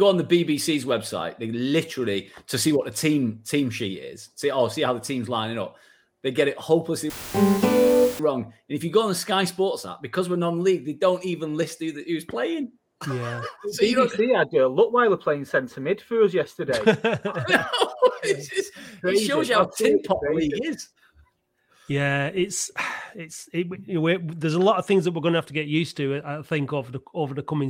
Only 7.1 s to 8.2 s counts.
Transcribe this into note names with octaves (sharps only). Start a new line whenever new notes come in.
G3 G#3
A3 B3 D4 B4 D5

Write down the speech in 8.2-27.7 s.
wrong. And if you go on the Sky Sports app, because we're non-league, they don't even list who that who's playing. Yeah. so you BBC had a look while they're playing centre mid for us yesterday. no, just, it shows you how tin pot league is. Yeah, it's it's it, there's a lot of things that we're going to have to get used to. I think over the over the coming